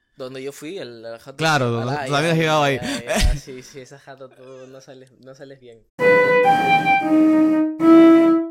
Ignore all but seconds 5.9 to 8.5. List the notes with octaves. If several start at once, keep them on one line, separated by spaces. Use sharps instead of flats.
B4
G5
D#4
E4